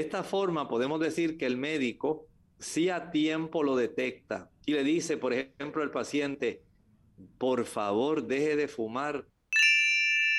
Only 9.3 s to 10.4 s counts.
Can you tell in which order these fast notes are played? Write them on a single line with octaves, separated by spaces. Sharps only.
E7 A6 F7 D7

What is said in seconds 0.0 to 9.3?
esta forma podemos decir que el médico si a tiempo lo detecta y le dice, por ejemplo, al paciente, por favor, deje de fumar,